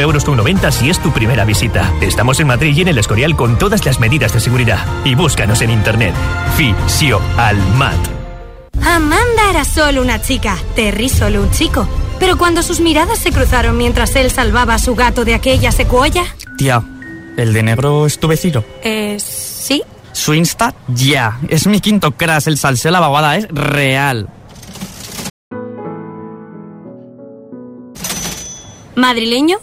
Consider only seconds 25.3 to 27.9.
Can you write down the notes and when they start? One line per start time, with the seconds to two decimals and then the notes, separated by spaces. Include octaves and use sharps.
25.51 A2 B3 B4
25.78 G#4
25.85 E3 G#3 A3 A4
26.18 A2
26.52 E3 G#3
26.85 B2 C#4
27.18 A3 C#4
27.52 B2 B3
27.78 B3